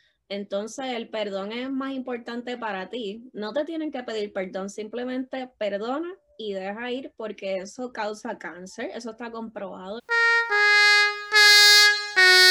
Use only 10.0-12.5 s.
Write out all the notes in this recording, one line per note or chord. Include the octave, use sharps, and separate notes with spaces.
A#4
G#4
G#4
F#4